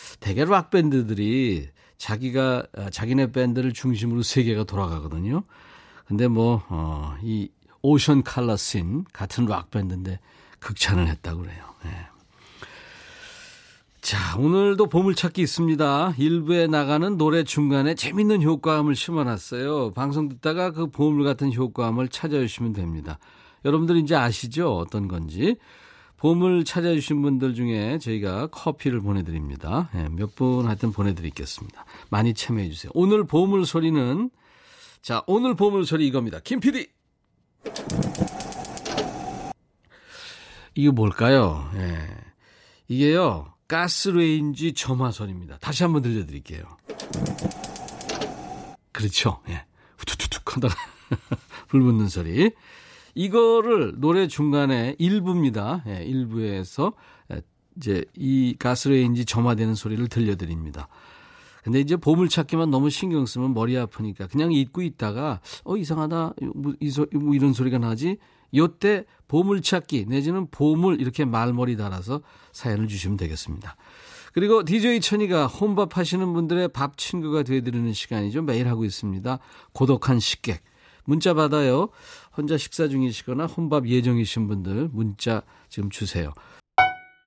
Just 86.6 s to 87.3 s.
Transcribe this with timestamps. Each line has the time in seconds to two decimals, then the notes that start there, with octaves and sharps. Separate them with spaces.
86.78 F#5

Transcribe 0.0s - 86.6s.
대개 락 밴드들이 자기가 자기네 밴드를 중심으로 세계가 돌아가거든요. 근데 뭐 어, 이 Ocean Colour Scene 같은 락 밴드인데 극찬을 했다고 그래요. 네. 자, 오늘도 보물찾기 있습니다. 일부에 나가는 노래 중간에 재밌는 효과음을 심어놨어요. 방송 듣다가 그 보물 같은 효과음을 찾아주시면 됩니다. 여러분들 이제 아시죠? 어떤 건지. 보물 찾아주신 분들 중에 저희가 커피를 보내드립니다. 네, 몇분 하여튼 보내드리겠습니다. 많이 참여해주세요. 오늘 보물 소리는, 자, 오늘 보물 소리 이겁니다. 김 PD! 이게 뭘까요? 예. 네. 이게요, 가스레인지 점화선입니다. 다시 한번 들려드릴게요. 그렇죠. 예. 후투투툭 하다가 불 붙는 소리. 이거를 노래 중간에 일부입니다. 예, 일부에서 이제 이 가스레인지 점화되는 소리를 들려드립니다. 근데 이제 보물찾기만 너무 신경 쓰면 머리 아프니까 그냥 잊고 있다가 어 이상하다 뭐, 이 소, 뭐 이런 소리가 나지 요때 보물찾기 내지는 보물 이렇게 말머리 달아서 사연을 주시면 되겠습니다. 그리고 DJ 천이가 혼밥 하시는 분들의 밥 친구가 되어드리는 시간이죠. 매일 하고 있습니다. 고독한 식객. 문자 받아요. 혼자 식사 중이시거나 혼밥 예정이신 분들 문자 지금 주세요.